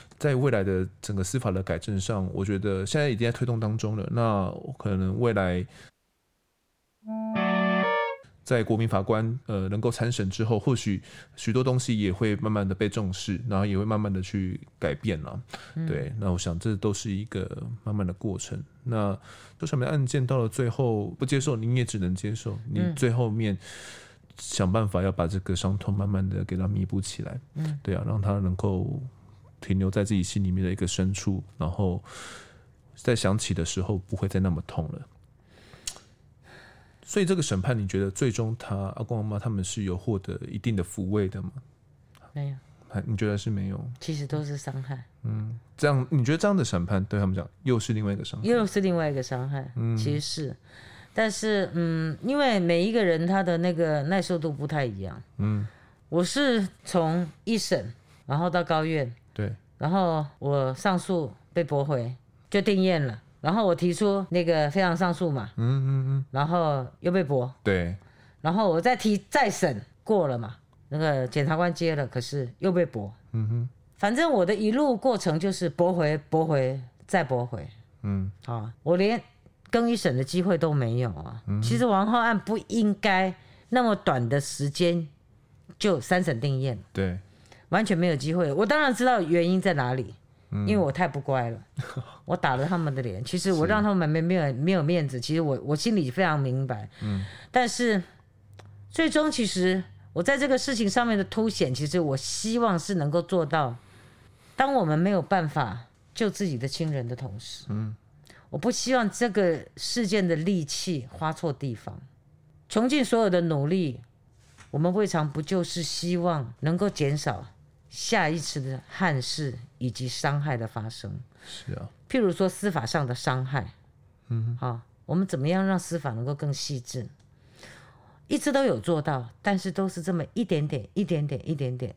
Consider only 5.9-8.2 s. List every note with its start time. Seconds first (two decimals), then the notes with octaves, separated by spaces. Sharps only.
7.05 A3
7.36 F#3 D5
7.83 A#4 C#5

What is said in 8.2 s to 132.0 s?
在国民法官呃能够参审之后，或许许多东西也会慢慢的被重视，然后也会慢慢的去改变了。嗯、对，那我想这都是一个慢慢的过程。那这上面案件到了最后不接受，你也只能接受。你最后面想办法要把这个伤痛慢慢的给它弥补起来。嗯，对啊，让它能够停留在自己心里面的一个深处，然后在想起的时候不会再那么痛了。所以这个审判，你觉得最终他阿公阿妈他们是有获得一定的抚慰的吗？没有，你觉得是没有？其实都是伤害。嗯，这样你觉得这样的审判对他们讲又是另外一个伤害？又是另外一个伤害。嗯，其实是，但是嗯，因为每一个人他的那个耐受度不太一样。嗯，我是从一审，然后到高院，对，然后我上诉被驳回，就定验了。然后我提出那个非常上诉嘛，嗯嗯嗯，然后又被驳，对，然后我再提再审过了嘛，那个检察官接了，可是又被驳，嗯哼，反正我的一路过程就是驳回驳回再驳回，嗯，啊，我连更一审的机会都没有啊。嗯、其实王浩案不应该那么短的时间就三审定验，对，完全没有机会。我当然知道原因在哪里。因为我太不乖了，我打了他们的脸。其实我让他们没没有没有面子。其实我我心里非常明白。嗯，但是最终其实我在这个事情上面的凸显，其实我希望是能够做到，当我们没有办法救自己的亲人的同时，嗯，我不希望这个事件的力气花错地方，穷尽所有的努力，我们未尝不就是希望能够减少。下一次的憾事以及伤害的发生，是啊，譬如说司法上的伤害，嗯，好，我们怎么样让司法能够更细致？一直都有做到，但是都是这么一点点、一点点、一点点。